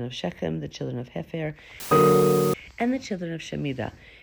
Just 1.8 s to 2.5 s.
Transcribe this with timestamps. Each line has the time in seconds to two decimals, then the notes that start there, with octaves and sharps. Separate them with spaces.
1.91 D3 F#3 A#3 D#6